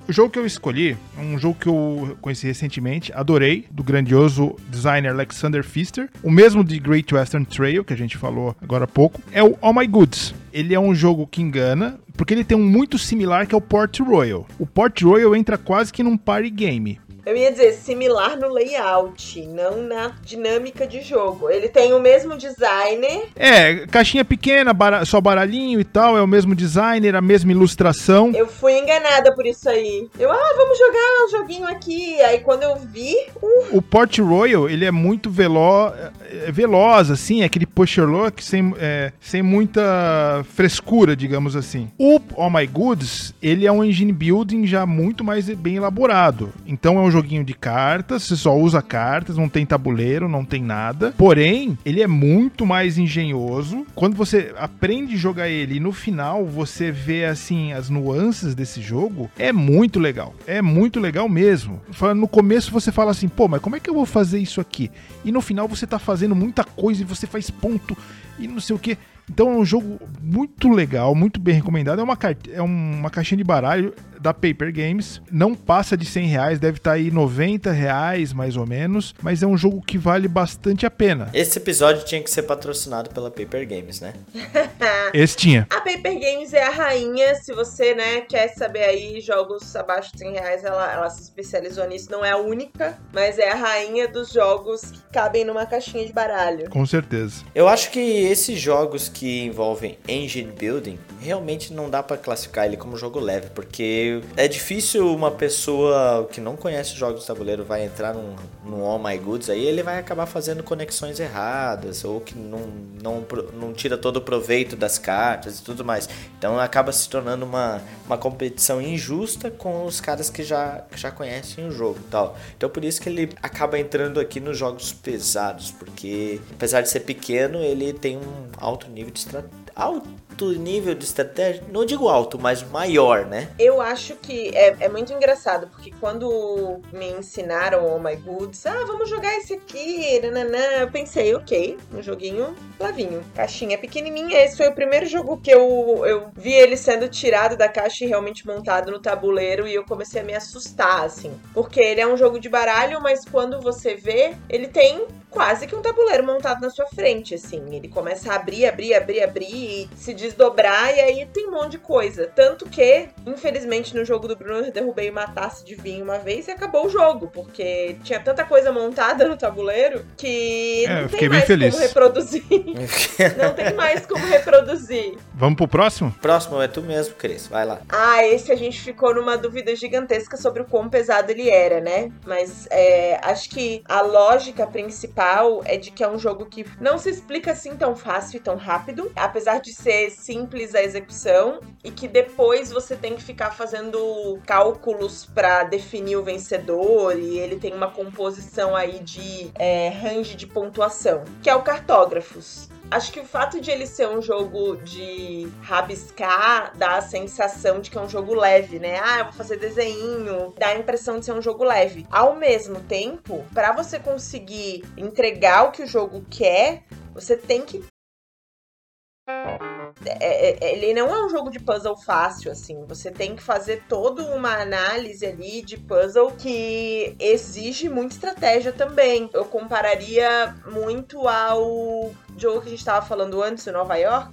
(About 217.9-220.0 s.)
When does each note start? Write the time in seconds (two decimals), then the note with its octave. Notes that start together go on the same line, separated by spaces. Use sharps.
219.28 C4
219.45 D2 G2 C#5
219.60 D#3 D4 G#4
219.78 D3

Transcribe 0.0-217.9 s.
O jogo que eu escolhi é um jogo que eu conheci recentemente, adorei, do grandioso designer Alexander Pfister, o mesmo de Great Western Trail, que a gente falou agora há pouco, é o All My Goods. Ele é um jogo que engana, porque ele tem um muito similar que é o Port Royal. O Port Royal entra quase que num party game. Eu ia dizer similar no layout, não na dinâmica de jogo. Ele tem o mesmo designer. É, caixinha pequena, bara- só baralhinho e tal, é o mesmo designer, a mesma ilustração. Eu fui enganada por isso aí. Eu, ah, vamos jogar um joguinho aqui. Aí quando eu vi, uh, O Port Royal, ele é muito velo é veloz, assim, é aquele pusher look sem, é, sem muita frescura, digamos assim. O Oh My Goods, ele é um engine building já muito mais bem elaborado. Então é um joguinho de cartas, você só usa cartas, não tem tabuleiro, não tem nada. Porém, ele é muito mais engenhoso. Quando você aprende a jogar ele e no final você vê, assim, as nuances desse jogo, é muito legal. É muito legal mesmo. No começo você fala assim, pô, mas como é que eu vou fazer isso aqui? E no final você tá fazendo muita coisa e você faz ponto e não sei o que. Então é um jogo muito legal, muito bem recomendado. É uma, é uma caixinha de baralho da Paper Games. Não passa de 100 reais, deve estar aí 90 reais mais ou menos. Mas é um jogo que vale bastante a pena. Esse episódio tinha que ser patrocinado pela Paper Games, né? Esse tinha. a Paper Games é a rainha. Se você, né, quer saber aí jogos abaixo de 100 reais, ela, ela se especializou nisso. Não é a única, mas é a rainha dos jogos que cabem numa caixinha de baralho. Com certeza. Eu acho que esses jogos que envolvem engine building realmente não dá pra classificar ele como jogo leve, porque é difícil uma pessoa que não conhece jogos de tabuleiro vai entrar num, num All My Goods aí, ele vai acabar fazendo conexões erradas ou que não, não, não tira todo o proveito das cartas e tudo mais. Então acaba se tornando uma, uma competição injusta com os caras que já, que já conhecem o jogo tal. Então por isso que ele acaba entrando aqui nos jogos pesados, porque apesar de ser pequeno, ele tem um alto nível de estratégia. Alto nível de estratégia, não digo alto, mas maior, né? Eu acho que é, é muito engraçado, porque quando me ensinaram Oh My Goods, ah, vamos jogar esse aqui, nananã, eu pensei, ok, um joguinho levinho, caixinha pequenininha. Esse foi o primeiro jogo que eu, eu vi ele sendo tirado da caixa e realmente montado no tabuleiro, e eu comecei a me assustar, assim. Porque ele é um jogo de baralho, mas quando você vê, ele tem quase que um tabuleiro montado na sua frente, assim. Ele começa a abrir, abrir, abrir, abrir e se desdobrar, e aí tem um monte de coisa. Tanto que, infelizmente, no jogo do Bruno eu derrubei uma taça de vinho uma vez e acabou o jogo, porque tinha tanta coisa montada no tabuleiro que É, não tem mais feliz. como reproduzir. não tem mais como reproduzir. Vamos pro próximo? Próximo é tu mesmo, Cris. Vai lá. Ah, esse a gente ficou numa dúvida gigantesca sobre o quão pesado ele era, né? Mas é, acho que a lógica principal é de que é um jogo que não se explica assim tão fácil e tão rápido, apesar de ser simples a execução, e que depois você tem que ficar fazendo cálculos pra definir o vencedor, e ele tem uma composição aí de é, range de pontuação, que é o Cartógrafos. Acho que o fato de ele ser um jogo de rabiscar dá a sensação de que é um jogo leve, né? Ah, eu vou fazer desenho, dá a impressão de ser um jogo leve. Ao mesmo tempo, pra você conseguir entregar o que o jogo quer, você tem que.